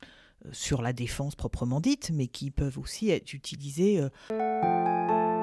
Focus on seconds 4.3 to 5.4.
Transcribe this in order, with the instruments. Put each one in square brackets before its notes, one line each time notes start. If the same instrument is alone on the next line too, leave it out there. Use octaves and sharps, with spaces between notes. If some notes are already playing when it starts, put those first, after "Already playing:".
Already playing: [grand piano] A3
[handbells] F#5
[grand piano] F3 [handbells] G5
[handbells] G#5
[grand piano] A3 [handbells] A5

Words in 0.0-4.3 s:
sur la défense proprement dite, mais qui peuvent aussi être utilisés